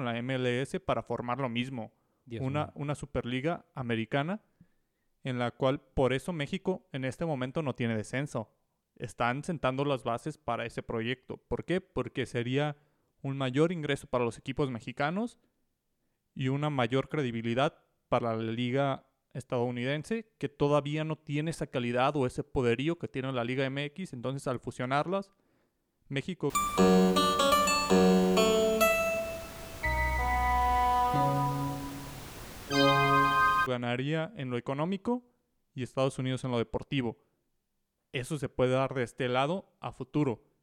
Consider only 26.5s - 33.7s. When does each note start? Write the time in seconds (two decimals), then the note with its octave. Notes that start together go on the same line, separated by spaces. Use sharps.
26.55 D6
26.78 F#2
27.16 D4
27.39 C#4
27.52 D5
27.67 A5
27.90 F#2
28.37 A3
28.81 E5
29.83 B1 D#4 B6 C#7
30.19 B3
31.13 C#3 C#4
32.70 C#3 C6 D#6 G6